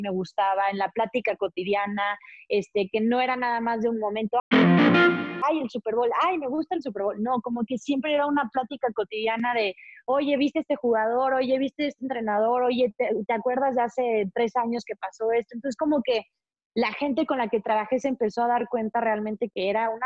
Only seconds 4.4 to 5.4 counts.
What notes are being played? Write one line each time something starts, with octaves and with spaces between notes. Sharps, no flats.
F3 A3 C4
A#2 A#3 D4
F4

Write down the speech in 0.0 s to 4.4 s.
me gustaba en la plática cotidiana, este, que no era nada más de un momento,